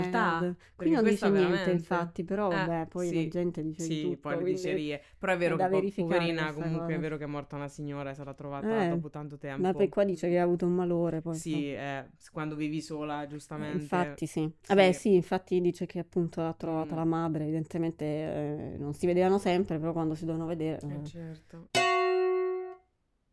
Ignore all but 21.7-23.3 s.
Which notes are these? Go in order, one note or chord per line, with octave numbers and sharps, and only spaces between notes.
F#4 F5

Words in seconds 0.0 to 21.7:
realtà. Qui non dice niente, veramente- infatti, però Eh, vabbè, poi sì. la gente dice di Sì, tutto, poi le quindi dicerie. Però è vero è che poverina comunque cosa. è vero che è morta una signora, è stata trovata Eh, dopo tanto tempo. Ma poi qua dice che ha avuto un malore, poi Sì, eh, quando vivi sola, Eh, giustamente. Infatti sì. Vabbè Sì. infatti dice che appunto l'ha trovata Mm. la madre, evidentemente eh, non si vedevano sempre, però quando si devono vedere... Eh, eh, certo.